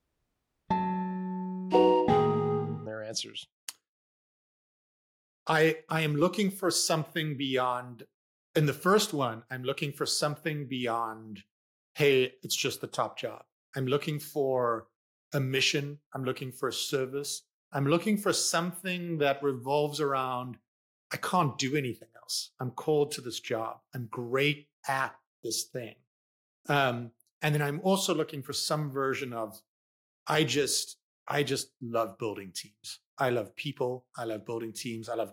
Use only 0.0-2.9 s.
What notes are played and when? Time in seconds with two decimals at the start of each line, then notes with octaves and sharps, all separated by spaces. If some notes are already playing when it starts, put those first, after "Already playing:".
0.70 F#3 A5
1.72 D#4 F#4 B4 A#5
2.08 A2 D#3 A#3 G#4 G5 G#5